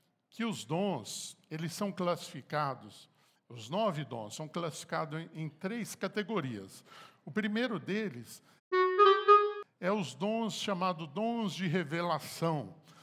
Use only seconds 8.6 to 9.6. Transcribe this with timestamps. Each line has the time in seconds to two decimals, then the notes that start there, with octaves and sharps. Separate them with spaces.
8.72 F#4
8.98 G#4
9.05 G4
9.27 G#4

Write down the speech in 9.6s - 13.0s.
é os dons chamados dons de revelação.